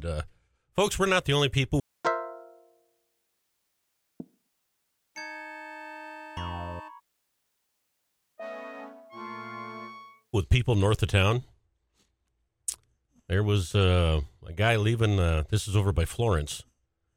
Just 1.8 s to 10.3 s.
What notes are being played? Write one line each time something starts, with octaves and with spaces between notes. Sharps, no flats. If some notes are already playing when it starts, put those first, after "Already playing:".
F4 A#4 C5 E5 F5
D#4 A5 G#6 C#7
F2 A#5 B5 C#6
A3 B3 C#4 D#5 E5
A#2 A3 F4 C#6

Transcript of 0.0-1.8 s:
Uh, folks, we're not the only people